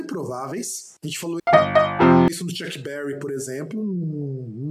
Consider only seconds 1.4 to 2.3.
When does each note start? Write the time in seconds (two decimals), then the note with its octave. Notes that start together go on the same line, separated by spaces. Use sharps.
1.47 F5
1.53 G1 D#5
1.75 D#5
1.99 F2 C3 F3 C4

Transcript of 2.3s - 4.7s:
isso no Chuck Berry, por exemplo, não